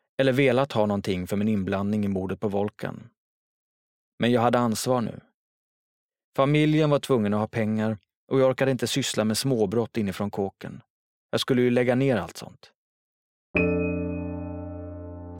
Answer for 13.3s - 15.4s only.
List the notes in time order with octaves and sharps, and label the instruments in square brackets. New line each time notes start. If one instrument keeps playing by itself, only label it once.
[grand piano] F2 D4 A4 D#7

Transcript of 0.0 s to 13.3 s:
eller velat ha någonting för min inblandning i mordet på Volkan. Men jag hade ansvar nu. Familjen var tvungen att ha pengar och jag orkade inte syssla med småbrott inifrån kåken. Jag skulle ju lägga ner allt sånt.